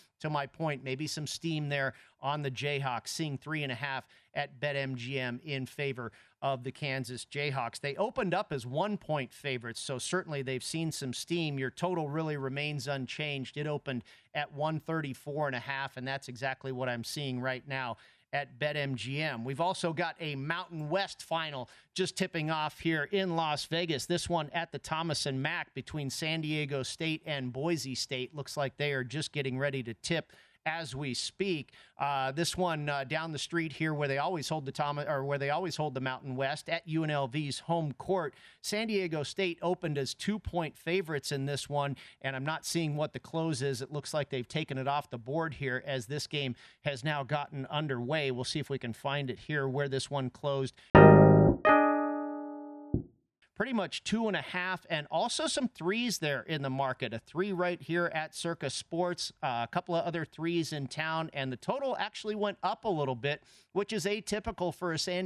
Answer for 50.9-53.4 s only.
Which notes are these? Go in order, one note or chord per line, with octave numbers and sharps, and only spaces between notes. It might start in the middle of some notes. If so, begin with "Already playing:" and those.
G#1 G3 A#4 D#5 A5 A#5
D4 G#4 D#5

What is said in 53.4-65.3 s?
pretty much two and a half, and also some threes there in the market. A three right here at Circa Sports, uh, a couple of other threes in town, and the total actually went up a little bit, which is atypical for a San